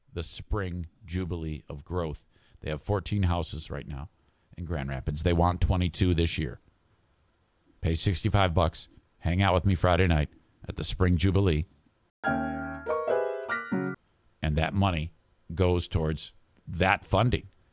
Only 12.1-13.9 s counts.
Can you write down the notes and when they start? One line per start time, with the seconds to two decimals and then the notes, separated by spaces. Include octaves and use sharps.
12.24 D#2 C#4 E5 G5 F6 G#6
12.86 A#4 B4 D#5 C#6
13.07 G4 G#4 B4 C5 D#5 E5
13.49 D6 F6 F#6 A#6 B6
13.71 C#3 F#3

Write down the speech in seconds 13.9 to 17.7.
and that money goes towards that funding.